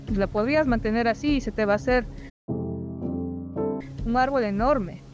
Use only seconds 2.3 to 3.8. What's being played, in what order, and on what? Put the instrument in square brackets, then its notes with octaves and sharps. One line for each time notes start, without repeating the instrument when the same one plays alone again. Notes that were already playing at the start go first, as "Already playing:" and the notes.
[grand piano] F2 C3 E3 G#3 C4
F2 D3 G3 C4 F4
D3 G3 C4 E4 A4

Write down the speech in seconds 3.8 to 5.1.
un árbol enorme.